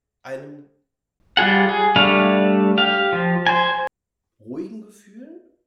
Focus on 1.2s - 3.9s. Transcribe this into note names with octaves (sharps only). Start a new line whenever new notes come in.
G3 F4 G#4 F#5
G#4
G3 A3 D4 F5
G4 F5
F3
C5 G#5